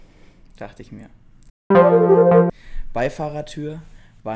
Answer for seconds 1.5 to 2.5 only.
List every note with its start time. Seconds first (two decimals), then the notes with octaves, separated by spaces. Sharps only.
1.70 G3
1.75 F3 C5
1.83 D5
1.91 A#4
1.99 A4
2.08 G4
2.16 A#4
2.24 C5
2.31 F3 A#4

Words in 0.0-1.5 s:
dachte ich mir.